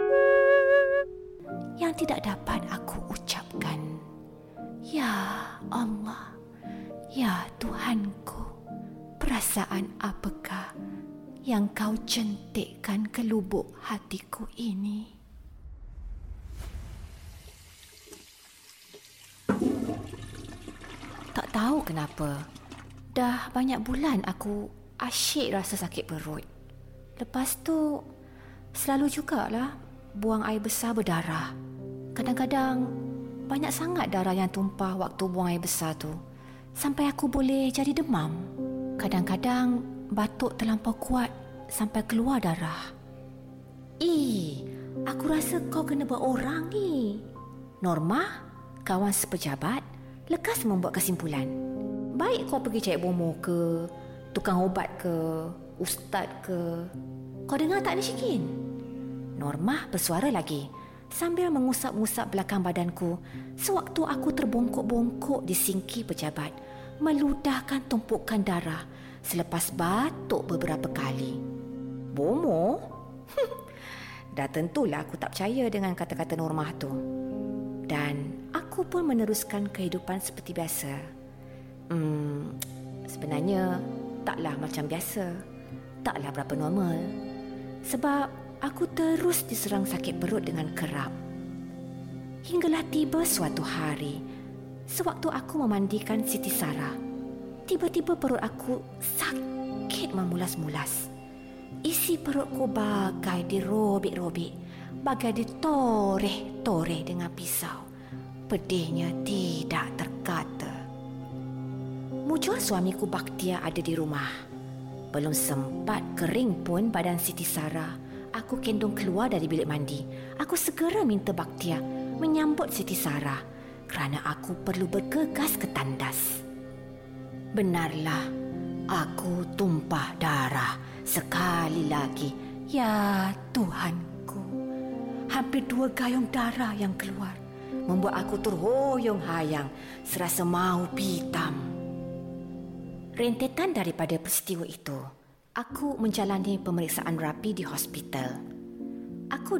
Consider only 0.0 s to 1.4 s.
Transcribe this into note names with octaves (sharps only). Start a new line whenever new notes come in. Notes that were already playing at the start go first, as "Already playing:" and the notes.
Already playing: F#4 G#4
C#5